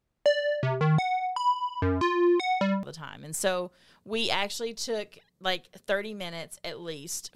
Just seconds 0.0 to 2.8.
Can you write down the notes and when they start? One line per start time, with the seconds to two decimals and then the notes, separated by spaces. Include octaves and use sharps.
0.26 D5
0.63 C3
0.81 D#3
0.98 F#5
1.36 B5
1.82 F#2
2.01 F4
2.40 F#5
2.61 G3